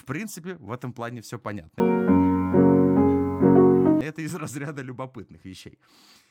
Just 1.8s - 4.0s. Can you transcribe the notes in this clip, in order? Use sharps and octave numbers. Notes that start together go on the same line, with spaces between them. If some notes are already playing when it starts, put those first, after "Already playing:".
Already playing: F#3 A#3 A#4
F#2
C#3 F#3 A#3
F#2 G#4
C#3 F#3 A#3
F#4
D#4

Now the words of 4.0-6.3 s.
Это из разряда любопытных вещей.